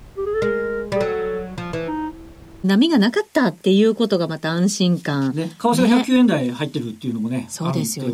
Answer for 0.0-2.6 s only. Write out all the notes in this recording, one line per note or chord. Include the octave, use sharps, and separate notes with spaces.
G4
G#4
A4
G#3 A#4
G3
G#4
F#3 A4
F3
E3
D#4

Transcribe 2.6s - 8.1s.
波がなかったっていうことがまた安心感。ね。為替が109円台入ってるっていうのもね。ねそうですよね。